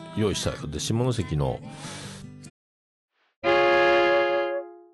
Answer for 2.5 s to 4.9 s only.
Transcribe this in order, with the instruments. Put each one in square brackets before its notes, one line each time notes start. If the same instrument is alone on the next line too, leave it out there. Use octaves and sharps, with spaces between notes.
[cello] F4 G#4 [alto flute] C#5